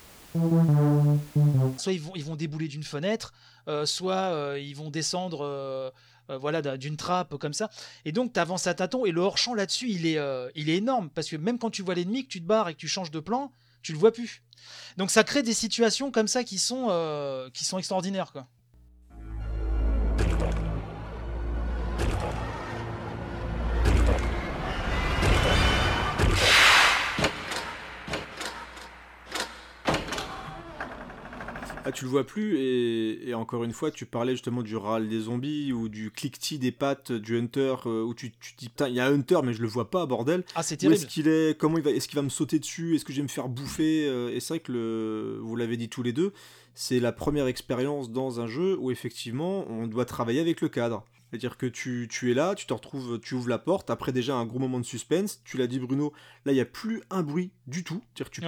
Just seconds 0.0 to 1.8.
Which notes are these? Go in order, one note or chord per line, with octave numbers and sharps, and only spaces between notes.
E3
E3
D3
D3
C3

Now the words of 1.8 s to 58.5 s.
Soit ils vont, ils vont débouler d'une fenêtre, euh, soit ils vont descendre, voilà, d'un- d'une trappe comme ça. Et donc, tu avances à tâtons et le hors-champ là-dessus, il est, il est énorme parce que même quand tu vois l'ennemi, que tu te barres et que tu changes de plan, tu le vois plus. Donc ça crée des situations comme ça qui sont, qui sont extraordinaires. Quoi. Ah, tu le vois plus, et, et encore une fois, tu parlais justement du râle des zombies ou du cliquetis des pattes du Hunter, euh, où tu, tu te dis putain, il y a un Hunter, mais je le vois pas, bordel. Ah, c'est Où terrible. est-ce qu'il est? Comment il va Est-ce qu'il va me sauter dessus? Est-ce que je vais me faire bouffer? Euh, Et c'est vrai que le, vous l'avez dit tous les deux, c'est la première expérience dans un jeu où effectivement on doit travailler avec le cadre. C'est-à-dire que tu, tu es là, tu te retrouves, tu ouvres la porte, après déjà un gros moment de suspense, tu l'as dit Bruno, là il n'y a plus un bruit du tout. C'est-à-dire que tu Ouais.